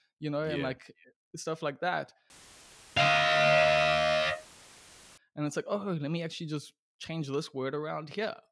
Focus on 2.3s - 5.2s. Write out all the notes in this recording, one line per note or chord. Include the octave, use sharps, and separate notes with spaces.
D#5 F5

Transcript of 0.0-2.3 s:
You know, yeah. and like stuff like that.